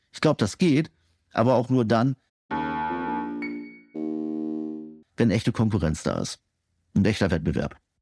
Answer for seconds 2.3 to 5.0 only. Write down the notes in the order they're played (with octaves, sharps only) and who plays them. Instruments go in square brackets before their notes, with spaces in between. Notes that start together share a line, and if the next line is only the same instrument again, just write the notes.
[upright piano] D#2 [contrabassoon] C#3
[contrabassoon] F2
A#1
[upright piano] C#7
[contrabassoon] D#2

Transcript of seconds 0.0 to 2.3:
Ich glaube, das geht, aber auch nur dann,